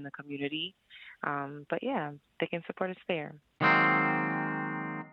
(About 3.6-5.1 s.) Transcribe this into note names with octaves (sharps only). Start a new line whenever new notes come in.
D#3 F#3 G#3 A#3 C4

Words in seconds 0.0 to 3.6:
the community. Um, but yeah, they can support us there.